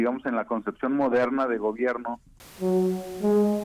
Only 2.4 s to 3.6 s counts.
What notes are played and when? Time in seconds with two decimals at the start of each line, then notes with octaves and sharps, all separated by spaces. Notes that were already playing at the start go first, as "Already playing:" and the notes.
2.60 F#3
3.22 G#3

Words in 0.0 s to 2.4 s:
digamos, en la concepción moderna de gobierno